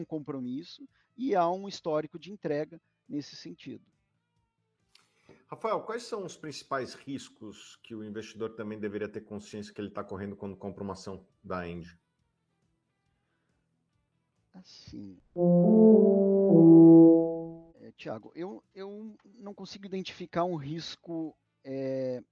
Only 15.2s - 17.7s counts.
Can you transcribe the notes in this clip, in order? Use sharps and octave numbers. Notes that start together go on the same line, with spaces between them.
F3
A3
G3
E3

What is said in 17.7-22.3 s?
é, Tiago, eu, eu não consigo identificar um risco é,